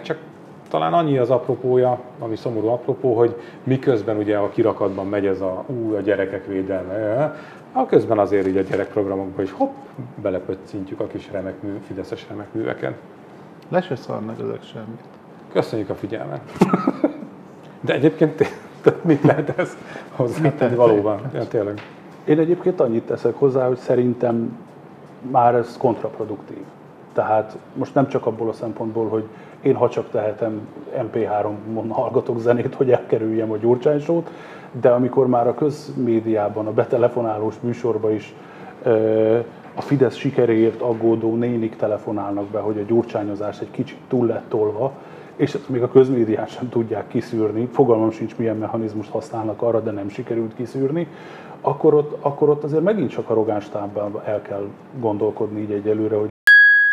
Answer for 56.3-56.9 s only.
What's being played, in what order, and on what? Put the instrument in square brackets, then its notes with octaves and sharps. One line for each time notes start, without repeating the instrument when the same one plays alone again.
[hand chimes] G#6